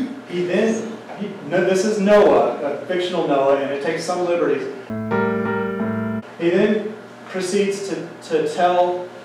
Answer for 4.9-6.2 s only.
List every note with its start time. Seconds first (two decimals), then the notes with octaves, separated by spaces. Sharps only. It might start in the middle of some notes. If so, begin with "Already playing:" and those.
Already playing: A2
5.11 G3 A#4
5.45 G3 A#4
5.80 A2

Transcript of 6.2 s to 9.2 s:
He then proceeds to, to tell